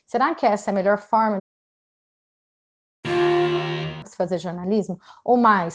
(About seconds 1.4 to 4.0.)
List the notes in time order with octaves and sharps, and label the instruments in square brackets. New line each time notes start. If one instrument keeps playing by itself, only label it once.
[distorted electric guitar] D#2 [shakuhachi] F4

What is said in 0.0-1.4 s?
será que essa é a melhor forma